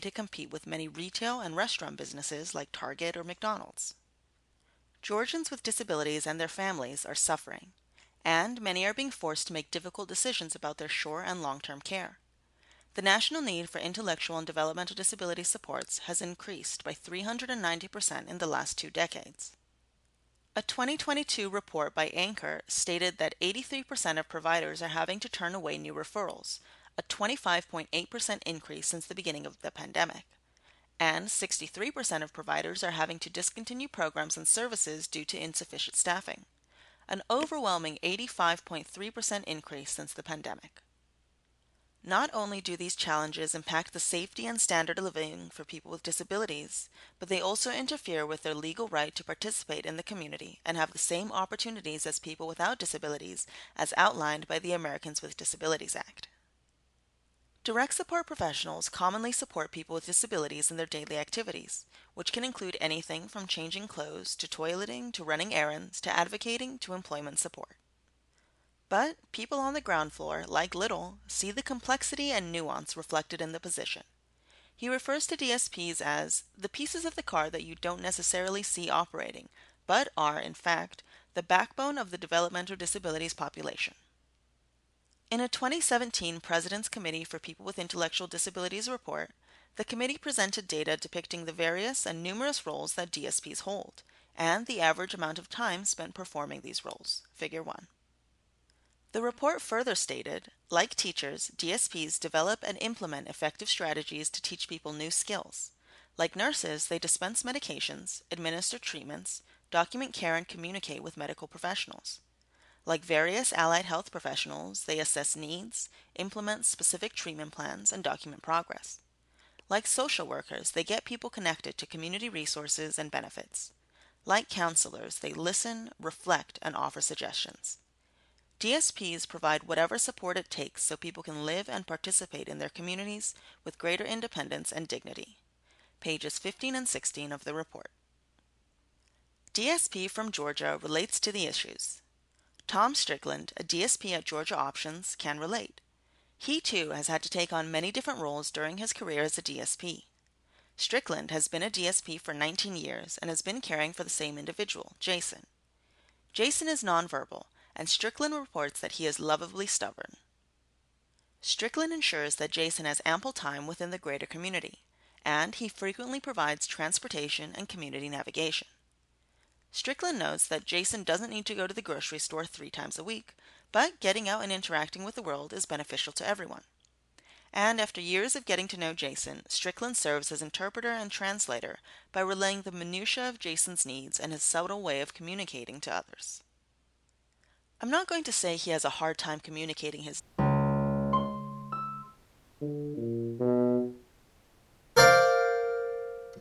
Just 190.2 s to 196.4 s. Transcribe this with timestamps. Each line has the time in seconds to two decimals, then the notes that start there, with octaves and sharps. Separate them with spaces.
190.38 C#2
191.13 C6
191.72 E6
192.61 D3
192.97 A#2
193.39 B2
194.97 A#4 C5 D5 F5 G5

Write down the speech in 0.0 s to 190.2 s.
to compete with many retail and restaurant businesses like Target or McDonald's. Georgians with disabilities and their families are suffering, and many are being forced to make difficult decisions about their short and long term care. The national need for intellectual and developmental disability supports has increased by 390% in the last two decades. A 2022 report by ANCOR stated that 83% of providers are having to turn away new referrals, a 25.8% increase since the beginning of the pandemic and 63% of providers are having to discontinue programs and services due to insufficient staffing, an overwhelming 85.3% increase since the pandemic. Not only do these challenges impact the safety and standard of living for people with disabilities, but they also interfere with their legal right to participate in the community and have the same opportunities as people without disabilities as outlined by the Americans with Disabilities Act. Direct support professionals commonly support people with disabilities in their daily activities, which can include anything from changing clothes to toileting to running errands to advocating to employment support. But people on the ground floor, like Little, see the complexity and nuance reflected in the position. He refers to DSPs as the pieces of the car that you don't necessarily see operating, but are, in fact, the backbone of the developmental disabilities population. In a 2017 President's Committee for People with Intellectual Disabilities report, the committee presented data depicting the various and numerous roles that DSPs hold, and the average amount of time spent performing these roles. Figure 1. The report further stated, like teachers, DSPs develop and implement effective strategies to teach people new skills. Like nurses, they dispense medications, administer treatments, document care, and communicate with medical professionals. Like various allied health professionals, they assess needs, implement specific treatment plans, and document progress. Like social workers, they get people connected to community resources and benefits. Like counselors, they listen, reflect, and offer suggestions. DSPs provide whatever support it takes so people can live and participate in their communities with greater independence and dignity. Pages 15 and 16 of the report. DSP from Georgia relates to the issues. Tom Strickland, a DSP at Georgia Options, can relate. He too has had to take on many different roles during his career as a DSP. Strickland has been a DSP for 19 years and has been caring for the same individual, Jason. Jason is nonverbal, and Strickland reports that he is lovably stubborn. Strickland ensures that Jason has ample time within the greater community, and he frequently provides transportation and community navigation. Strickland notes that Jason doesn't need to go to the grocery store three times a week, but getting out and interacting with the world is beneficial to everyone. And after years of getting to know Jason, Strickland serves as interpreter and translator by relaying the minutiae of Jason's needs and his subtle way of communicating to others. I'm not going to say he has a hard time communicating his